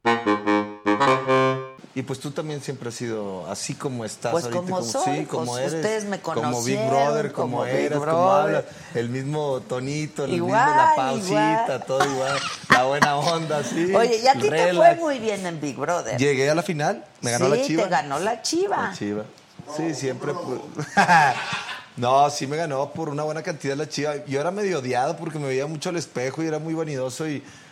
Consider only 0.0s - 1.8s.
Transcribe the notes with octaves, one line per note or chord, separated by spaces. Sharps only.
A#2
G#2
G#2
G#2
C#3
C3
C3